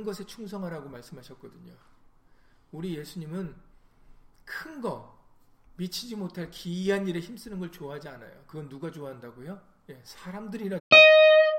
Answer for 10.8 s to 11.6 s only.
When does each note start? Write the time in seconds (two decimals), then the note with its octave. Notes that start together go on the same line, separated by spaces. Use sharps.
10.92 D#5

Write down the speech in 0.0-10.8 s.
것에 충성하라고 말씀하셨거든요. 우리 예수님은 큰 거, 미치지 못할 기이한 일에 힘쓰는 걸 좋아하지 않아요. 그건 누가 좋아한다고요? 예, 사람들이나